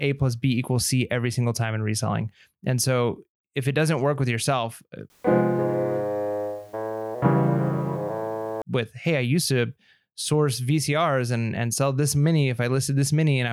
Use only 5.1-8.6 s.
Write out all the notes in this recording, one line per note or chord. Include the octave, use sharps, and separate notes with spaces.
G#2 C3 F3 G#3 B3
G#2
A2
B2
A#2 C#3 E3 G3
B2
A#2
G#2
F#2
F2
F#2
G#2
A2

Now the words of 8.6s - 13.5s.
with hey, I used to source VCRs and and sell this many if I listed this many and I